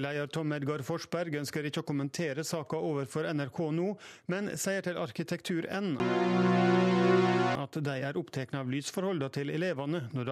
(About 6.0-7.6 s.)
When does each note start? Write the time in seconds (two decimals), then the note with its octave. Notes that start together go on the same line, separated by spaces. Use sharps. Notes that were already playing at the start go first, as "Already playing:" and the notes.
Already playing: B2 F#3 F4
6.41 F#4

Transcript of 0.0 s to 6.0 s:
leder Tom Edgar Forsberg ønsker ikke å kommentere saka overfor NRK nå, men sier til Arkitektur-N